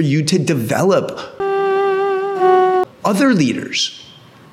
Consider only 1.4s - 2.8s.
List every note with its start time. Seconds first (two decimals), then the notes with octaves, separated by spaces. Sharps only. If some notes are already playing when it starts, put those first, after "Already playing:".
Already playing: G4
2.38 F#4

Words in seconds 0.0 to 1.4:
you to develop